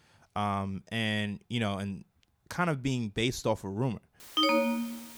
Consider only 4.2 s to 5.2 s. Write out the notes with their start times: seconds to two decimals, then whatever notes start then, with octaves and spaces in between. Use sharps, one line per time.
4.37 D#4
4.43 C#5
4.49 A#3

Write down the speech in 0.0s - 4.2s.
Um and you know, and kind of being based off a rumor.